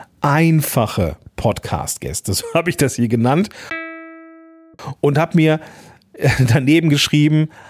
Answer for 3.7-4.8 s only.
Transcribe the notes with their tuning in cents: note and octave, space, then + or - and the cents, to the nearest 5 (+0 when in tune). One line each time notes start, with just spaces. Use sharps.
E4 -20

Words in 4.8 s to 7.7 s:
und habe mir daneben geschrieben,